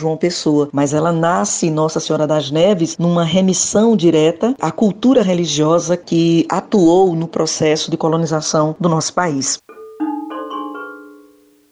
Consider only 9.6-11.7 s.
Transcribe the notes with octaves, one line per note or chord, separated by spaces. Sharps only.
A4
D4 D#4 D#6
A4 C5 D5 C6
D4 G#4 C6 C#6
G#4 B4 C#6